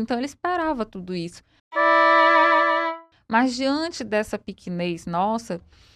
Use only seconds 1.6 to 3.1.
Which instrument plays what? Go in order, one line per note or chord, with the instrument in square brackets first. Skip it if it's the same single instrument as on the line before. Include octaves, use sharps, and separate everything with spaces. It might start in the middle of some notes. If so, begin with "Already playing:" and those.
[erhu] E4 [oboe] D5